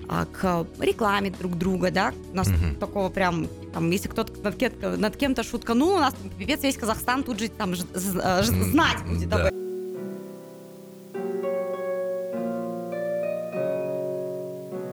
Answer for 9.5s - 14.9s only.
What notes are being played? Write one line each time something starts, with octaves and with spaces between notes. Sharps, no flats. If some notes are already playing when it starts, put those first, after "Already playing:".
Already playing: A#2 G3 F#4
C3 E3 G3
A#2 F#3 G4
C#5
C#5
A#2 F3
D5
D#5
C#3 F#3 D#5
B2 F#3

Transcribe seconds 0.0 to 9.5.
к рекламе друг друга, да, у нас Мгм. такого прям, там, если кто-то над, кем- над кем-то шутканул, у нас там, пипец весь Казахстан тут же там ж- э, ж- знать будет об да.